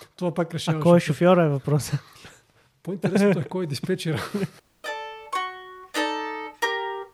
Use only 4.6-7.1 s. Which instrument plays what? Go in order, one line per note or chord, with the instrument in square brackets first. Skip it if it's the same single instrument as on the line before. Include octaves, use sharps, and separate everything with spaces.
[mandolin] A4 D5 D#5
F#4 C#6
D4 D#4 A4 D5
G4 A#4